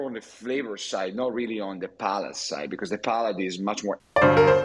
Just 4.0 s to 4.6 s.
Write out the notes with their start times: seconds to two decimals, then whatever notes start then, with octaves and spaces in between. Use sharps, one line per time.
4.16 D5
4.22 G1 G2 F#3 C5
4.37 A#4
4.47 C5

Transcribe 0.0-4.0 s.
on the flavor side, not really on the palate side, because the palate is much more